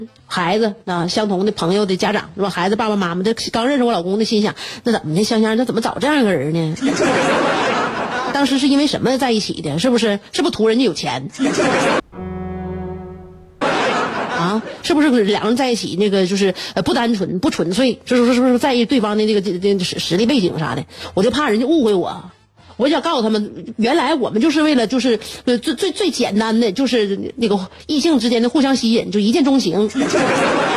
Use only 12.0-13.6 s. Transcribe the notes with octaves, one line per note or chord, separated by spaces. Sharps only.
E2 F#3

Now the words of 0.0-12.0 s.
孩子啊相同的朋友的家长是吧？孩子爸爸妈妈，这刚认识我老公的，心想那怎么的？香香，那怎么找这样一个人呢？当时是因为什么在一起的？是不是？是不是图人家有钱？